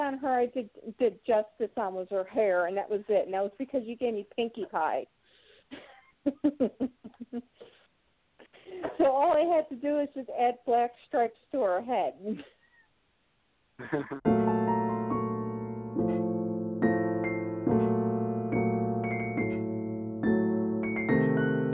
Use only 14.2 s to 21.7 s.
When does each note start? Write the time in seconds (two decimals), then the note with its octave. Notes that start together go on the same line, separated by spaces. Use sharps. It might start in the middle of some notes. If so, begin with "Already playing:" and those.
14.25 A#2 F#3 A3 F5
14.47 A5
14.68 A#5
14.89 C6
15.10 A#2 F#3 A3 C#6
15.96 A2 F3 A3
16.82 A2 F3 A3 A#6
17.24 C7
17.67 A#2 F#3 A3
18.52 A#2 F#3 A3 C#7
19.04 C#7
19.11 C7
19.20 C#7
19.37 A2 F#3 A3 C7
20.23 A2 F#3 A3 A6
20.83 C#7
20.96 C7
21.09 C3 D#3 A3 A#6
21.37 F#6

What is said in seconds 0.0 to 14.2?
on her I did did justice on was her hair, and that was it. And that was because you gave me pinkie pie. so all I had to do is just add black stripes to her head.